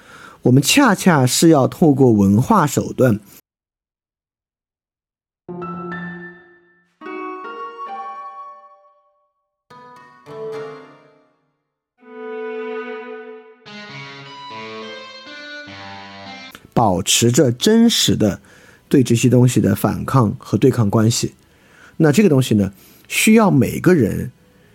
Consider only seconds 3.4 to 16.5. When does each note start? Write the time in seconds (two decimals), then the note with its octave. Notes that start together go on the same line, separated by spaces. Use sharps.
5.48 F3
5.62 E6
5.74 F3
5.92 A6
7.01 D#4 F#4 C#6
7.44 A#4
7.86 D5 G5
9.70 B3
9.96 F#4
10.26 D3 E3 A3
10.52 G#3 C4 D4 F#4 A#4 F5
12.03 B3 A4
13.68 G#3
13.90 C#3
14.26 B5
14.50 A2
14.83 C5
15.27 D4
15.68 G2
16.26 C4